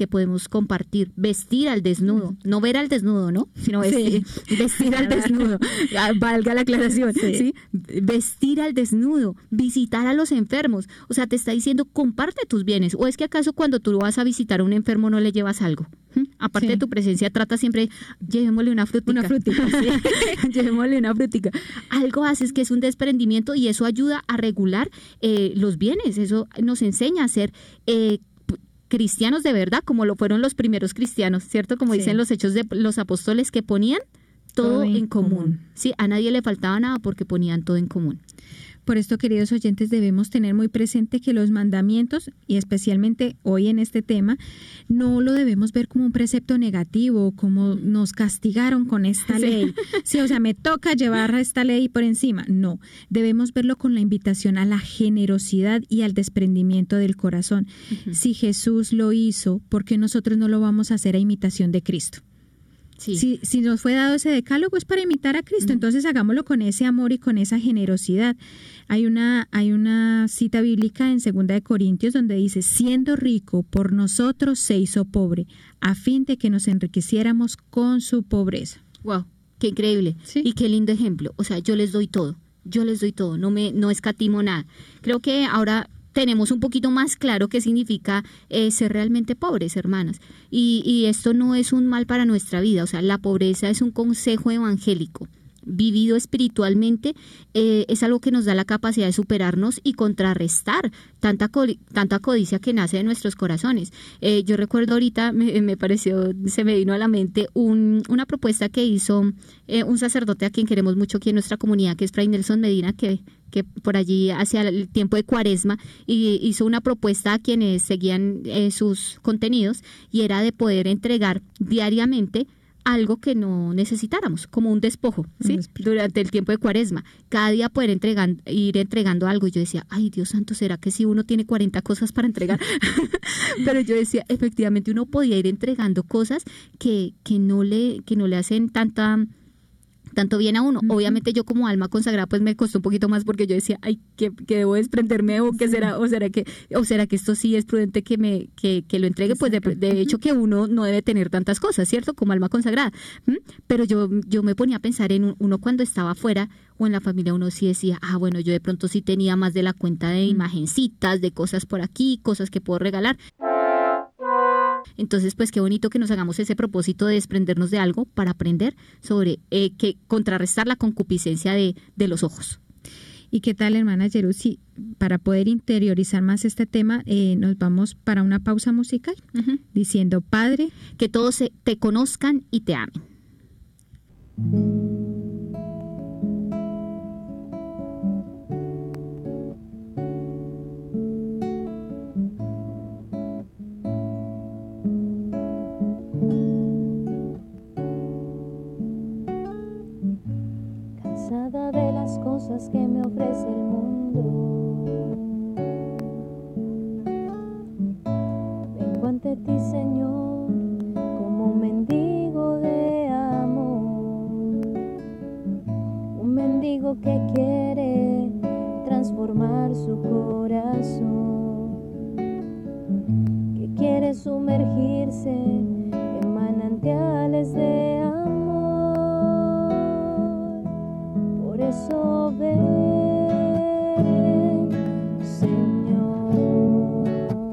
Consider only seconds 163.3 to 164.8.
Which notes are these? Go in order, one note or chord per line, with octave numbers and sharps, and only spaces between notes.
C4 C#4 F4 A4 E5 G5
B3 B4 C5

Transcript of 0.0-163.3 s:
que podemos compartir, vestir al desnudo, no ver al desnudo, ¿no? Sino vestir, vestir al desnudo, ah, valga la aclaración, sí. Vestir al desnudo, visitar a los enfermos, o sea, te está diciendo comparte tus bienes, o es que acaso cuando tú vas a visitar a un enfermo no le llevas algo. ¿Mm? Aparte de tu presencia, trata siempre, llevémosle una frutica. Una frutica, llevémosle una frutica. Algo haces que es un desprendimiento y eso ayuda a regular eh, los bienes. Eso nos enseña a ser eh, cristianos de verdad, como lo fueron los primeros cristianos, ¿cierto? Como dicen los hechos de los apóstoles que ponían todo, en común. Sí, a nadie le faltaba nada porque ponían todo en común. Por esto, queridos oyentes, debemos tener muy presente que los mandamientos, y especialmente hoy en este tema, no lo debemos ver como un precepto negativo, como nos castigaron con esta ley. Sí, o sea, me toca llevar esta ley por encima. No, debemos verlo con la invitación a la generosidad y al desprendimiento del corazón. Si Jesús lo hizo, ¿por qué nosotros no lo vamos a hacer a imitación de Cristo? Si, si, nos fue dado ese decálogo es para imitar a Cristo, entonces hagámoslo con ese amor y con esa generosidad. Hay una, hay una cita bíblica en Segunda de Corintios donde dice, siendo rico, por nosotros se hizo pobre, a fin de que nos enriqueciéramos con su pobreza. Wow, qué increíble. Y qué lindo ejemplo. O sea, yo les doy todo. Yo les doy todo, no me no escatimo nada. Creo que ahora tenemos un poquito más claro qué significa eh, ser realmente pobres, hermanas. Y, y esto no es un mal para nuestra vida, o sea, la pobreza es un consejo evangélico vivido espiritualmente eh, es algo que nos da la capacidad de superarnos y contrarrestar tanta, tanta codicia que nace de nuestros corazones. Eh, yo recuerdo ahorita, me, pareció, se me vino a la mente un, una propuesta que hizo un sacerdote a quien queremos mucho aquí en nuestra comunidad, que es Fray Nelson Medina, que que por allí hacia el tiempo de cuaresma y hizo una propuesta a quienes seguían eh, sus contenidos y era de poder entregar diariamente algo que no necesitáramos, como un despojo, ¿sí? Durante el tiempo de cuaresma. Cada día poder entregar, ir entregando algo. Y yo decía, ay, Dios santo, ¿será que si uno tiene 40 cosas para entregar? Pero yo decía, efectivamente, uno podía ir entregando cosas que, que, no, le, que no le hacen tanta tanto bien a uno. Obviamente yo como alma consagrada pues me costó un poquito más porque yo decía, ay, que, debo desprenderme o qué será, o será que, o será que esto sí es prudente que me, que, que lo entregue, pues de, de, hecho que uno no debe tener tantas cosas, ¿cierto? Como alma consagrada. Pero yo, yo me ponía a pensar en uno cuando estaba afuera, o en la familia uno sí decía, ah, bueno, yo de pronto sí tenía más de la cuenta de imagencitas, de cosas por aquí, cosas que puedo regalar.